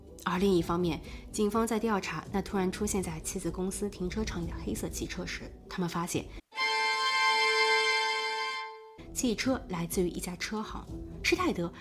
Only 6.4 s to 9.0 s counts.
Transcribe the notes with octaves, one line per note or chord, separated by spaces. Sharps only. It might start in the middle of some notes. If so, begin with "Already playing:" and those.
A4 C6 G6 D7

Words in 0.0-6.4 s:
而另一方面，警方在调查那突然出现在妻子公司停车场里的黑色汽车时，他们发现